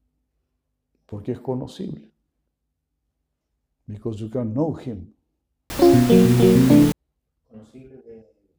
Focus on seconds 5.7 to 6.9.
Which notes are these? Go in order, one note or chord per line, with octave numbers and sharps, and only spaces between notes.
C#4 F4
B2
F#3 A#3
B2
F#3 A#3
C3
E3 A3 D4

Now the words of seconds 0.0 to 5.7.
Porque es conocible. Because you can know him.